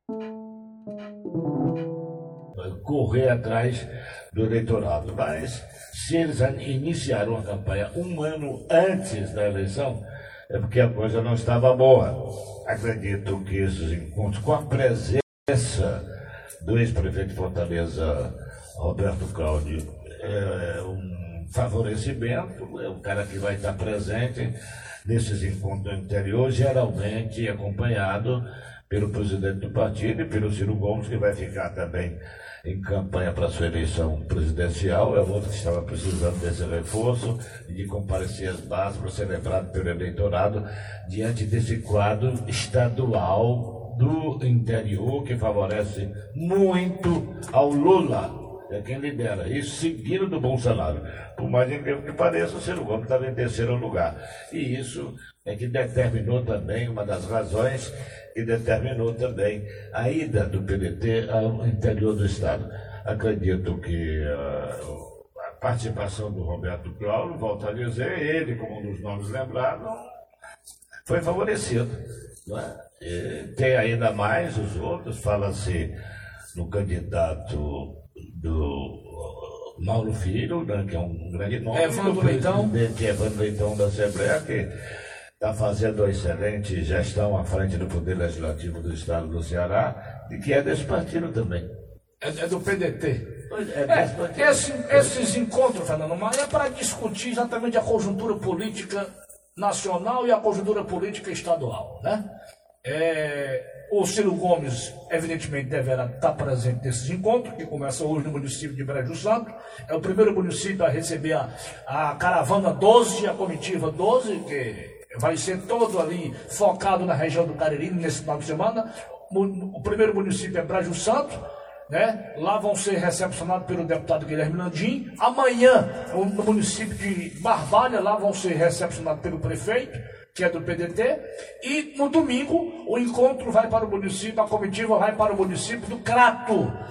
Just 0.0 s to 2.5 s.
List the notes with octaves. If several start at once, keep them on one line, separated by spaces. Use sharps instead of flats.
A3
G#3
F3
E3
D3
C3
D3
E3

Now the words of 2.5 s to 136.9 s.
correr atrás do eleitorado. Mas se eles iniciaram a campanha um ano antes da eleição, é porque a coisa não estava boa. Acredito que esses encontros, com a presença do ex-prefeito de Fortaleza, Roberto Cláudio, é um favorecimento, é um cara que vai estar presente nesses encontros no interior, geralmente acompanhado pelo presidente do partido e pelo Ciro Gomes, que vai ficar também em campanha para sua eleição presidencial. É outro que estava precisando desse reforço e de comparecer às bases para ser lembrado pelo eleitorado diante desse quadro estadual do interior que favorece muito ao Lula. É quem lidera. Isso seguido do Bolsonaro. Por mais incrível que pareça, o Ciro Gomes estava em terceiro lugar. E isso é que determinou também, uma das razões que determinou também a ida do PDT ao interior do Estado. Acredito que ah, a participação do Roberto Cláudio, volto a dizer, ele, como um dos nomes lembrados, foi favorecido. é? Tem ainda mais os outros, fala-se no candidato do Mauro Filho, né, que é um grande nome, Evandro do Leitão. Evandro Leitão da Assembleia, que está fazendo uma excelente gestão à frente do Poder Legislativo do Estado do Ceará, e que é desse partido também. É, é do PDT. É. É, esse- esses encontros, Fernando Maia, é para discutir exatamente a conjuntura política nacional e a conjuntura política estadual. Né? É, o Ciro Gomes, evidentemente, deverá estar presente nesses encontros, que começam hoje no município de Brejo Santo. É o primeiro município a receber a, a caravana 12, a comitiva 12, que vai ser todo ali focado na região do Cariri nesse final de semana. O primeiro município é Brejo Santo, né? Lá vão ser recepcionados pelo deputado Guilherme Landim. Amanhã, no município de Barbalha, lá vão ser recepcionados pelo prefeito, que é do PDT. E no domingo, o encontro vai para o município, a comitiva vai para o município do Crato,